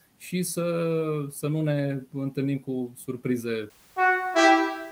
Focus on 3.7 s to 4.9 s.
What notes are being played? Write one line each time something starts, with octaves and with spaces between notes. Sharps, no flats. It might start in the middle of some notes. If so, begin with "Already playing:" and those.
F#4
E4 G4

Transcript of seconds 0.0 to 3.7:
și să, să nu ne întâlnim cu surprize